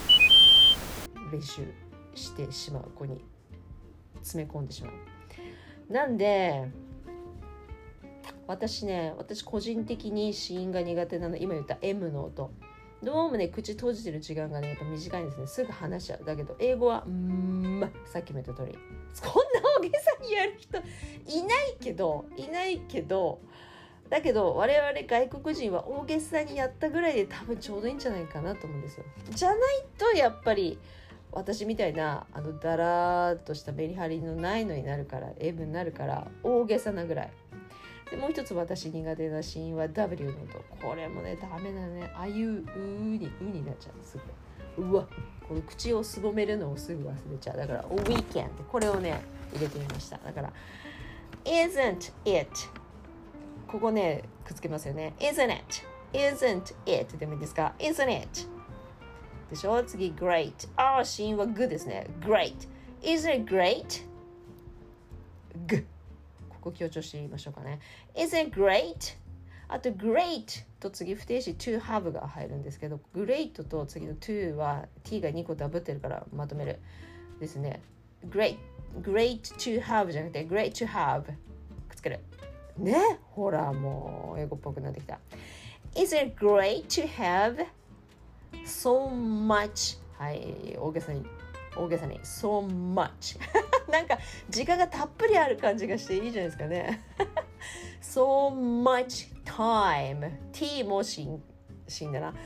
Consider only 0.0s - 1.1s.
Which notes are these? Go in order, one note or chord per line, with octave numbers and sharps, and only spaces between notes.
F#7
D#7
G7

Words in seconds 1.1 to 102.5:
練習してしまう子に詰め込んでしまう。なんで私ね私個人的に子音が苦手なの。今言った M の音。どうもね口閉じてる時間がねやっぱ短いんですね。すぐ話しちゃう。だけど英語はうんまさっきも言った通り。こんな大げさにやる人いないけどいないけどだけど我々外国人は大げさにやったぐらいで多分ちょうどいいんじゃないかなと思うんですよ。じゃないとやっぱり 私みたいなあのだらーっとしたメリハリのないのになるから M になるから大げさなぐらい。でもう一つ私苦手なシーンは W の音これもねダメだね。あいううにうになっちゃうすぐ。うわこの口をすぼめるのをすぐ忘れちゃう。だから weekend これをね 入れてみました。だから isn't it ここねくっつけますよね。isn't it isn't it でもいいですか？isn't it でしょ？次 great ああシーンは good ですね。great isn't it great g こ強調してみましょうかね。Is it great? あと great と次不定詞 to have が入るんですけど great と次の to は t が2個ダブってるからまとめる ですね。great great to have じゃなくて great to have くっ つける。ね？ほらもう英語っぽくなってきた。Is it great to have so much? はい大げさに大げさに。So much なんか時間がたっぷりある感じがしていいじゃないですかね。So much time. T もしん しんだな。